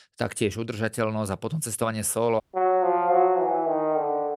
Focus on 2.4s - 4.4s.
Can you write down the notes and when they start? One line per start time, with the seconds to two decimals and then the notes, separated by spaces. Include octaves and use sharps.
2.54 F#3
2.83 F3
3.11 F#3
3.39 E3
3.68 D#3
3.96 D3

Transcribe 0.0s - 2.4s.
taktiež udržateľnosť a potom cestovanie solo.